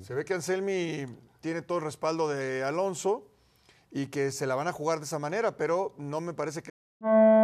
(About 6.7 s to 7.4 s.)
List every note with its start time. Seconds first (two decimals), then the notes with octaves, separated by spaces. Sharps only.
7.03 A3